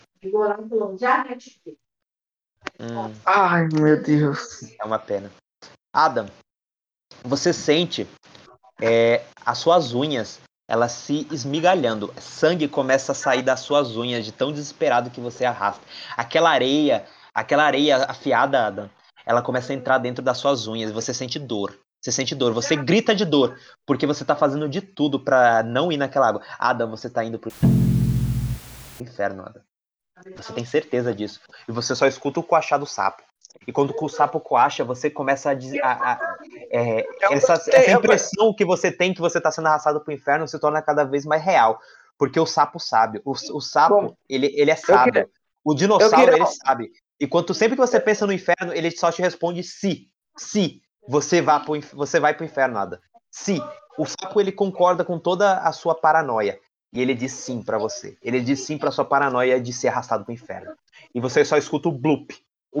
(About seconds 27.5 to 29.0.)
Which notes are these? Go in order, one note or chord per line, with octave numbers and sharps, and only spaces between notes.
A#1 C3 F3 A3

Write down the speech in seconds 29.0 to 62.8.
inferno, Adam. Você tem certeza disso. E você só escuta o coachar do sapo. E quando o sapo coacha, você começa a. a- a- é, essa, essa impressão que você tem que você está sendo arrastado pro inferno se torna cada vez mais real. Porque o sapo sabe. O, o sapo, Bom, ele, ele é sábio. queria- O dinossauro, queria- ele sabe. E quanto sempre que você pensa no inferno, ele só te responde se. Se. Você, vá pro, você vai pro inferno, nada. Se. O sapo, ele concorda com toda a sua paranoia. E ele diz sim pra você. Ele diz sim pra sua paranoia de ser arrastado pro inferno. E você só escuta o bloop. O